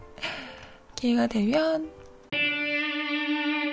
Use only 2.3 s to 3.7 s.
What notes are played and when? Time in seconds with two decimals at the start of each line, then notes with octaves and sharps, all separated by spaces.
2.33 D4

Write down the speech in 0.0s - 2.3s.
기회가 되면